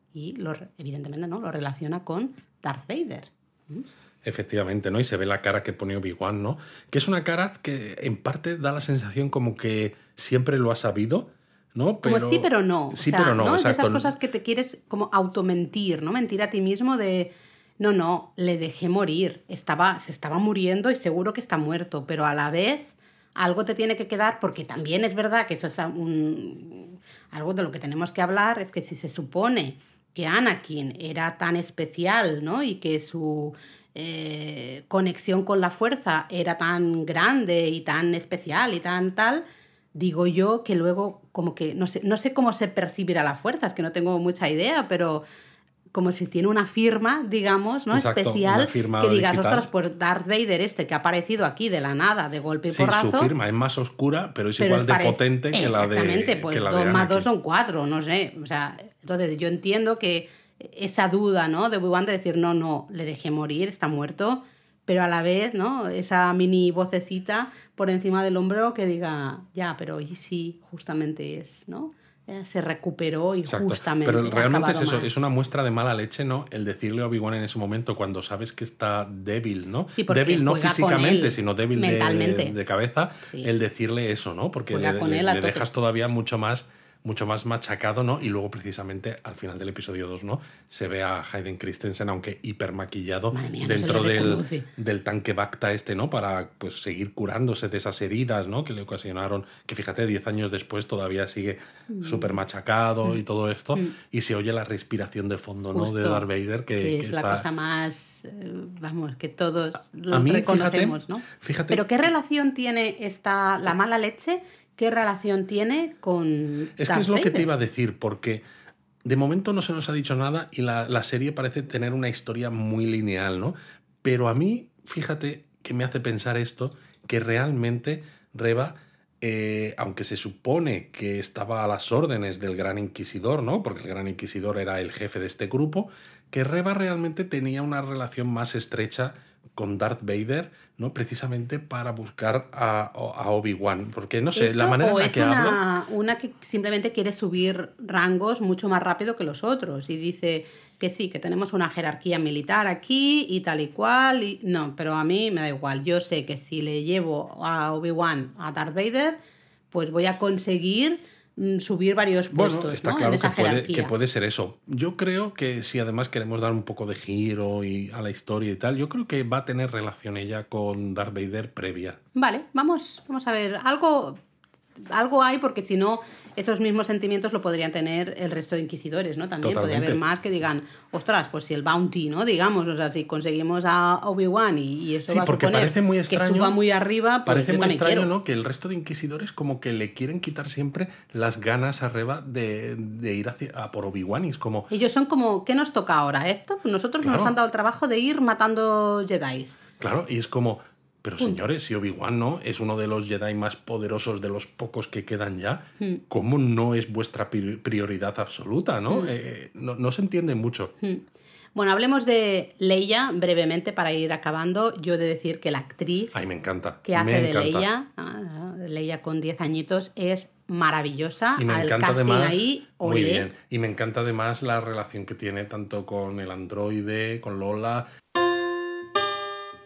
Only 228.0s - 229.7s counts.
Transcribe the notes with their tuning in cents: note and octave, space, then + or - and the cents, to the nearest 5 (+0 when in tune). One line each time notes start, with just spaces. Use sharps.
F4 +0 C5 +0
G4 +45 D5 +30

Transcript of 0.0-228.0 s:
Y lo, evidentemente, ¿no? Lo relaciona con Darth Vader. Efectivamente, ¿no? Y se ve la cara que pone Obi-Wan, ¿no? Que es una cara que en parte da la sensación como que siempre lo ha sabido, ¿no? Como sí, pero no. O Sí, sea, pero no, Es de esas cosas que te quieres como automentir, ¿no? Mentir a ti mismo de. No, no, le dejé morir. Estaba, se estaba muriendo y seguro que está muerto, pero a la vez algo te tiene que quedar, porque también es verdad que eso es un, algo de lo que tenemos que hablar, es que si se supone que Anakin era tan especial, ¿no? Y que su eh, conexión con la fuerza era tan grande y tan especial y tan tal, digo yo que luego como que no sé, no sé cómo se percibirá la fuerza, es que no tengo mucha idea, pero como si tiene una firma, digamos, ¿no? Exacto, Especial, que digas, digital. ostras, pues Darth Vader este que ha aparecido aquí de la nada, de golpe y Sí, porrazo. su firma es más oscura, pero es pero igual es de potente que la de. Exactamente, pues que la de dos más Anakin. dos son cuatro, no sé. O sea, entonces yo entiendo que esa duda, ¿no? De Obi-Wan de decir, no, no, le dejé morir, está muerto, pero a la vez, ¿no? Esa mini vocecita por encima del hombro que diga, ya, pero y si justamente es, ¿no? Eh, Se recuperó y Exacto. justamente. Pero realmente es eso, es una muestra de mala leche, ¿no? El decirle a Obi-Wan en ese momento cuando sabes que está débil, ¿no? Sí, débil no físicamente, sino débil de, cabeza, Sí. el decirle eso, ¿no? Porque le, dejas todavía mucho más mucho más machacado, ¿no? Y luego precisamente al final del episodio 2, ¿no? Se ve a Hayden Christensen, aunque hiper maquillado, mía, dentro del, del tanque Bacta este, ¿no? Para pues seguir curándose de esas heridas, ¿no? Que le ocasionaron, que fíjate, 10 años después todavía sigue Mm. súper machacado y todo esto, y se oye la respiración de fondo, ¿no? De Darth Vader, que, que que es la está... cosa más, eh, vamos, que todos lo a mí, reconocemos, fíjate, ¿no? fíjate Pero ¿qué relación tiene esta, la mala leche? ¿Qué relación tiene con Es que es lo que te iba a decir, porque de momento no se nos ha dicho nada y la, la serie parece tener una historia muy lineal, ¿no? Pero a mí, fíjate que me hace pensar esto, que realmente Reba, eh, aunque se supone que estaba a las órdenes del Gran Inquisidor, ¿no? Porque el Gran Inquisidor era el jefe de este grupo, que Reba realmente tenía una relación más estrecha con Darth Vader, ¿no? Precisamente para buscar a, a Obi-Wan. Porque, no sé, ¿Eso la manera o en la es que habla... una, una que simplemente quiere subir rangos mucho más rápido que los otros y dice que sí, que tenemos una jerarquía militar aquí y tal y cual. Y... No, pero a mí me da igual. Yo sé que si le llevo a Obi-Wan a Darth Vader, pues voy a conseguir subir varios puestos Bueno, está ¿no? claro en esa que puede, que puede ser eso. Yo creo que si además queremos dar un poco de giro y a la historia y tal, yo creo que va a tener relación ella con Darth Vader previa. Vale, vamos, vamos a ver. Algo, algo hay porque si no, esos mismos sentimientos lo podrían tener el resto de inquisidores, ¿no? También podría Totalmente. haber más que digan, ostras, pues si el bounty, ¿no? Digamos, o sea, si conseguimos a Obi-Wan y, y eso Sí, va a porque parece muy que extraño. suba muy arriba, pues parece muy extraño, quiero. ¿no? Que el resto de inquisidores como que le quieren quitar siempre las ganas a Reba de, de ir hacia, a por Obi-Wan. Y es como, Ellos son como, ¿qué nos toca ahora? Esto, nosotros nos Claro. han dado el trabajo de ir matando Jedi. claro, y es como, pero señores, si Obi-Wan no es uno de los Jedi más poderosos de los pocos que quedan ya, Hmm. ¿cómo no es vuestra pri- prioridad absoluta, no? Eh, no? no se entiende mucho. Bueno, hablemos de Leia brevemente para ir acabando. Yo he de decir que la actriz Ay, me encanta. que hace me de encanta. Leia, ah, Leia con 10 añitos, es maravillosa. Y me encanta además. ahí, muy bien. Y me encanta además la relación que tiene tanto con el androide, con Lola,